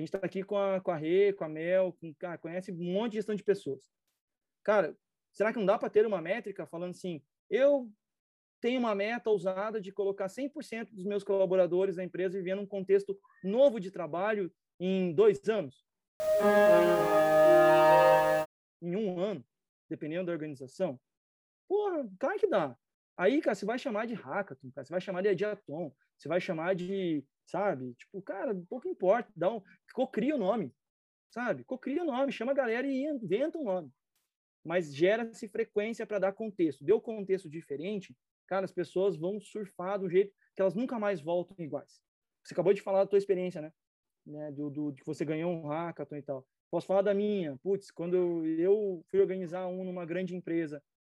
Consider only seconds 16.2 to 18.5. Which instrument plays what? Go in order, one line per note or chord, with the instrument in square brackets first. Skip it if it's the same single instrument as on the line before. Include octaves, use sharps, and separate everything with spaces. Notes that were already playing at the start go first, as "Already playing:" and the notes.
Already playing: [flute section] D#5
G#4
[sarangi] G#3
[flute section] D#5
[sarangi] F3
[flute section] G#4
[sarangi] D#3 [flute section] D#5
[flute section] D#5
F4
A#5
C5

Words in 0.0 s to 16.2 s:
A gente está aqui com a, com a Rê, com a Mel, com, cara, conhece um monte de gestão de pessoas. Cara, Será que não dá para ter uma métrica falando assim, eu tenho uma meta ousada de colocar 100% dos meus colaboradores da empresa vivendo um contexto novo de trabalho em dois anos,